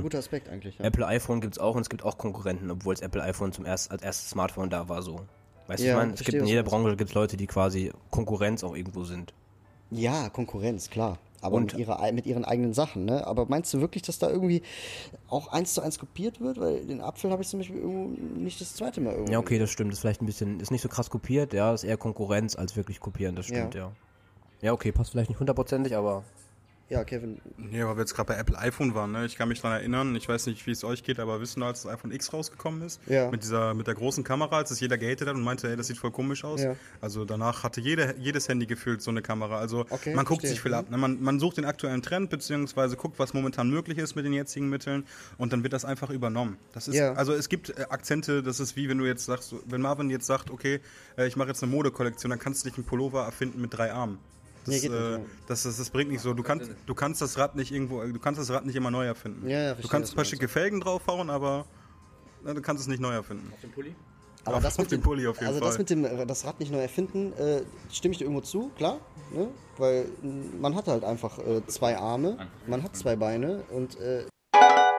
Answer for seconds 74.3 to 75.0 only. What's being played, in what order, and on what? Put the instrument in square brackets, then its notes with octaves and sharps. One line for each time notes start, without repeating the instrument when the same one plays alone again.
[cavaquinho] G#4 B4 D5 G#5
F#5
E5
F#5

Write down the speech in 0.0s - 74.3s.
guter Aspekt eigentlich. Ja. Apple iPhone gibt's auch und es gibt auch Konkurrenten, obwohl es Apple iPhone zum erst, als erstes Smartphone da war so. Weißt du, Ja, ich meine, es gibt in jeder du. Branche gibt's Leute, die quasi Konkurrenz auch irgendwo sind. Ja, Konkurrenz, klar. Aber Und- mit, ihrer, mit ihren eigenen Sachen, ne? Aber meinst du wirklich, dass da irgendwie auch eins zu eins kopiert wird? Weil den Apfel habe ich zum Beispiel irgendwo nicht das zweite Mal irgendwo. Ja, okay, das stimmt. Das ist vielleicht ein bisschen, ist nicht so krass kopiert, ja, ist eher Konkurrenz als wirklich kopieren, das stimmt, Ja. ja. Ja, okay, passt vielleicht nicht hundertprozentig, aber Ja, Kevin. Nee, weil wir jetzt gerade bei Apple iPhone waren, ne? Ich kann mich dran erinnern, ich weiß nicht, wie es euch geht, aber wissen, als das iPhone X rausgekommen ist, Ja. mit dieser, mit der großen Kamera, als es jeder gehatet hat und meinte, ey, das sieht voll komisch aus. Ja. Also danach hatte jede, jedes Handy gefühlt so eine Kamera. Also Okay, man guckt verstehe. sich viel ab. Ne? Man, man sucht den aktuellen Trend, beziehungsweise guckt, was momentan möglich ist mit den jetzigen Mitteln und dann wird das einfach übernommen. Das ist, Ja. also es gibt äh, Akzente, das ist wie wenn du jetzt sagst, wenn Marvin jetzt sagt, okay, äh, ich mache jetzt eine Modekollektion, dann kannst du nicht einen Pullover erfinden mit drei Armen. Das, Nee, äh, das, das, das bringt nicht so. Du kannst, du kannst das Rad nicht irgendwo, du kannst das Rad nicht immer neu erfinden. Ja, ja, du kannst ein paar schicke Felgen draufhauen, aber na, du kannst es nicht neu erfinden. den Pulli? Aber Auf- das auf mit dem dem Pulli auf jeden also Fall. das mit dem äh, das Rad nicht neu erfinden, äh, stimme ich dir irgendwo zu, klar, ne? Weil mh, man hat halt einfach äh, zwei Arme, man hat zwei Beine und äh,